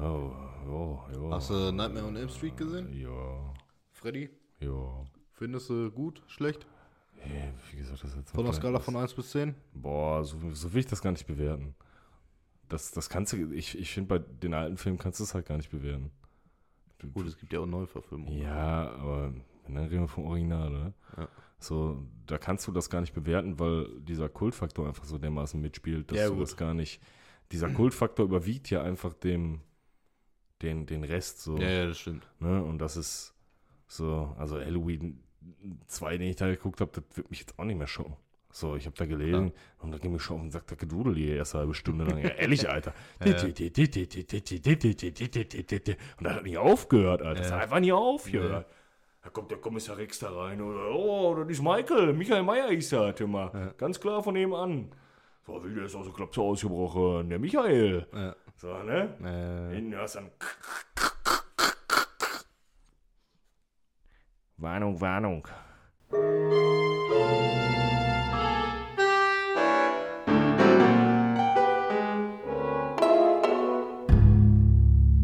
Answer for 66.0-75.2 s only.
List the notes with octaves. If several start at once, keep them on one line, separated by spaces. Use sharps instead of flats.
D#3 G#4 E5
G#4 F5 C6
C2 B2 A#3 F4 A4 C#5 F5 A5
G#4 A4 D6 E6
G4
E3 A#3 D4 A#4 C#5
D2 A2 D3
F#3 G3 A3 C4 E4 F#4
A#2 F#5
F#5 G5
G4 B4
G#3
D2 C4 C#4 A#4 B4
A3 E4 F4 G#4 D#5 E5
B3 F#4 A4 B4 C#5 E5
C#2 G#2